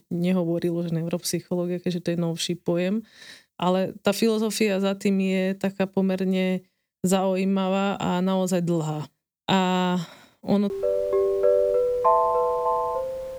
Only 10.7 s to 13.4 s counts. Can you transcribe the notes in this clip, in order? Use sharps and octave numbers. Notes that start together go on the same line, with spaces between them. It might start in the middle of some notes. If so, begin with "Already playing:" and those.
Already playing: G4
B4 D5
G4
B4 D5
B4
E5 A5 C6
B4
E5 A5 C6
C5